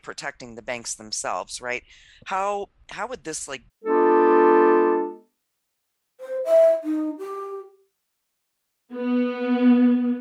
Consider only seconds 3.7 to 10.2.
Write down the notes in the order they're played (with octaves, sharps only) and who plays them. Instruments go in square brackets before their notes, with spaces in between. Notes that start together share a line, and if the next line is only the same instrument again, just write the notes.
[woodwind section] G#3 B3 D4 F4 G4 A4
[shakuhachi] C5
E5
D#4
G4
[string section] B3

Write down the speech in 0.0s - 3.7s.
protecting the banks themselves, right? How how would this like